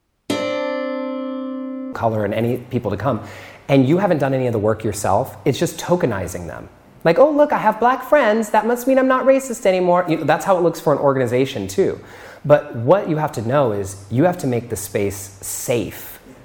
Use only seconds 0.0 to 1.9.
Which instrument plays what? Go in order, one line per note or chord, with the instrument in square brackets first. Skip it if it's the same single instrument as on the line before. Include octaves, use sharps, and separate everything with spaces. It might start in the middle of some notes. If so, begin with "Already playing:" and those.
[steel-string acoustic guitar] C4 D4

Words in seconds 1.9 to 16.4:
color and any people to come, and you haven't done any of the work yourself, it's just tokenizing them. Like, oh, look, I have black friends. That must mean I'm not racist anymore. You know, that's how it looks for an organization, too. But what you have to know is you have to make the space safe